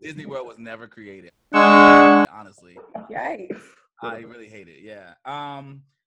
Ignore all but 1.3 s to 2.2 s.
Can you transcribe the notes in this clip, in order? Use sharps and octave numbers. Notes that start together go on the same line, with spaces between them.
G#3 D4 F#5 C#6 E6